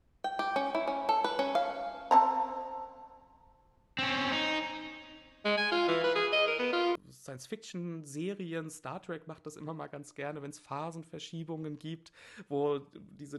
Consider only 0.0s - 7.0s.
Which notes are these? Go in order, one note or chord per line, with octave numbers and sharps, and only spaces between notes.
G5
G4
C#4
E4
C#4
A4
B4
C#4
F5
C4 A5 A#5
C4 C#4
D#4
G#3
G#5
F4
E3
B4
G#4
D#5
A#4
B3
F4